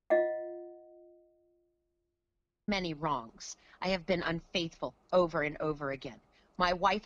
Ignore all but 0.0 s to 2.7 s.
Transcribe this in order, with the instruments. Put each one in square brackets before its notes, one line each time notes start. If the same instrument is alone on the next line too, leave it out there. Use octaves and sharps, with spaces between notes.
[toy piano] F4 D#5 F5 F#5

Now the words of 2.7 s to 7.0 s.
many wrongs. I have been unfaithful over and over again. My wife